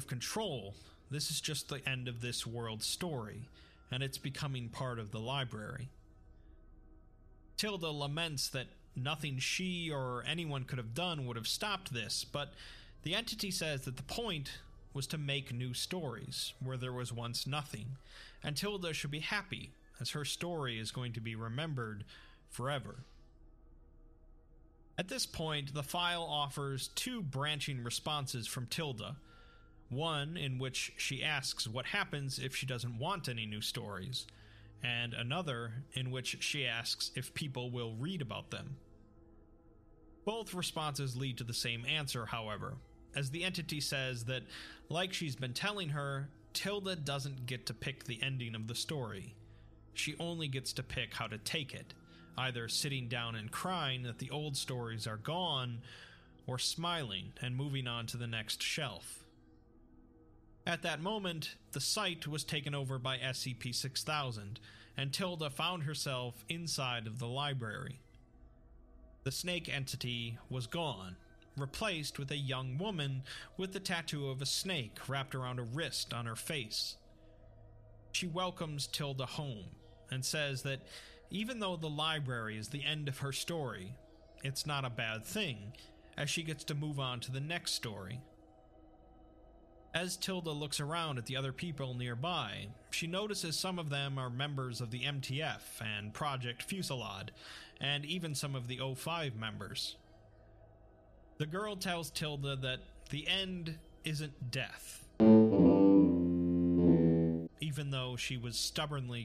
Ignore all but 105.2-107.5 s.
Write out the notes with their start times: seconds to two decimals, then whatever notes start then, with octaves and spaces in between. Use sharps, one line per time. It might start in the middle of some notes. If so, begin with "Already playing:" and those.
Already playing: A2
105.51 G2
105.57 F2
105.64 G2
105.96 F2
106.77 F2
106.86 E2